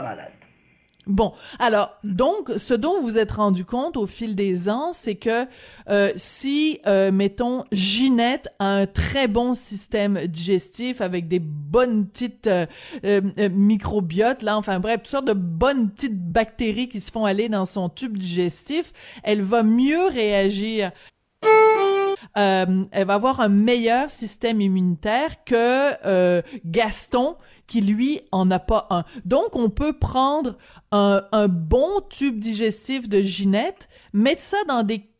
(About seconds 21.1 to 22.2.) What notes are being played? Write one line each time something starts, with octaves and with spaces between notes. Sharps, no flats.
A4
G4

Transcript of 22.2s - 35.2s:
elle va avoir un meilleur système immunitaire que Gaston qui lui en a pas un. Donc on peut prendre un, un bon tube digestif de Ginette, mettre ça dans des